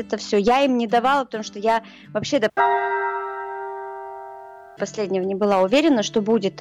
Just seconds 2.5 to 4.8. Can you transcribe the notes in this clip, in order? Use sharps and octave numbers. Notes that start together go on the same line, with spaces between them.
G4 E5 F5 A#5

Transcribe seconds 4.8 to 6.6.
последнего не была уверена, что будет